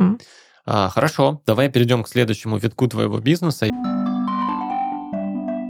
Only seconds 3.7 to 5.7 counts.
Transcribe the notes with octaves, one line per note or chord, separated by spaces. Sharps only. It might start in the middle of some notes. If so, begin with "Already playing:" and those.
Already playing: B3
G3 E6
B3 D6
B3 C6
B5
D4 A5
F#5
D4 G5
D4
G3 E5
B3
E5